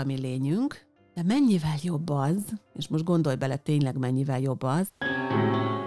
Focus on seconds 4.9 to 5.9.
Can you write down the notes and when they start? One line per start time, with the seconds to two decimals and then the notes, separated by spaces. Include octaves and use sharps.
5.02 C3 C#4 G#6
5.30 A2 G#3 F#4
5.54 C#4